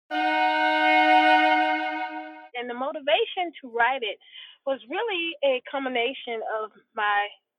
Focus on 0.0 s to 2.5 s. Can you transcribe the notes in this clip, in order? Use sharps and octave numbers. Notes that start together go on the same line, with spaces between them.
D#4 F#5